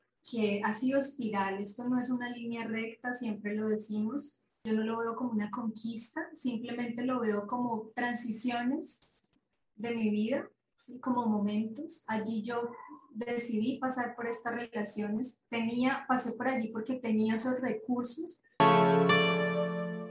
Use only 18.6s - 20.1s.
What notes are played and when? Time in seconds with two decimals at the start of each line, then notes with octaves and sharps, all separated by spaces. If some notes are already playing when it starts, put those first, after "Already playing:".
Already playing: C#3 F3 A3 C#5
19.09 D5